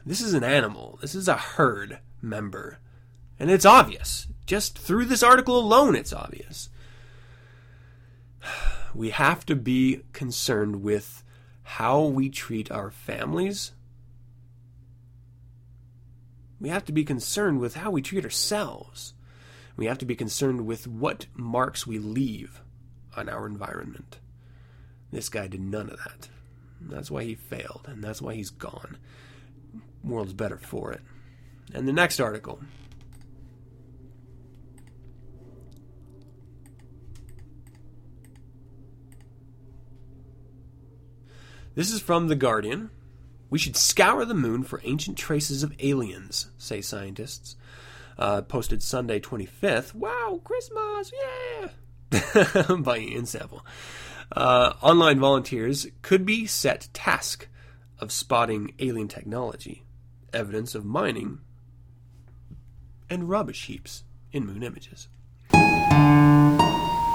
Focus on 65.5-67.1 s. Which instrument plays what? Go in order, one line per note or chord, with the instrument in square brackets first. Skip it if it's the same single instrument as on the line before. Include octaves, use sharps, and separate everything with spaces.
[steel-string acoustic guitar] G#5
D3
A#5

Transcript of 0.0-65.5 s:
This is an animal. This is a herd member. And it's obvious. Just through this article alone, it's obvious. We have to be concerned with how we treat our families. We have to be concerned with how we treat ourselves. We have to be concerned with what marks we leave on our environment. This guy did none of that. That's why he failed, and that's why he's gone. World's better for it. And the next article. This is from The Guardian. We should scour the moon for ancient traces of aliens, say scientists. Uh, posted Sunday 25th. Wow, Christmas! Yeah! by Ian Saville. Uh, online volunteers could be set task of spotting alien technology, evidence of mining, and rubbish heaps in moon images.